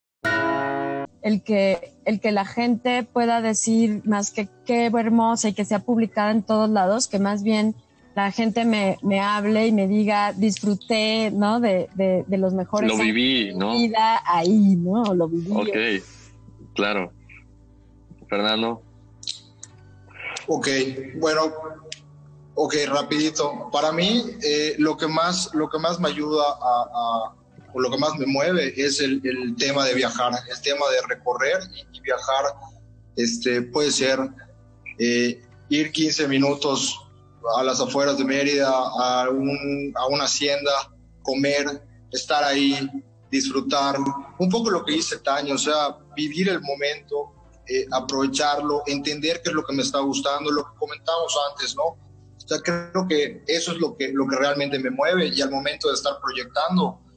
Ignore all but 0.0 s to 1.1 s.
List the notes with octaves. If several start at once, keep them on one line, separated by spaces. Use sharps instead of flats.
C#3 E4 F6 F#6 A#6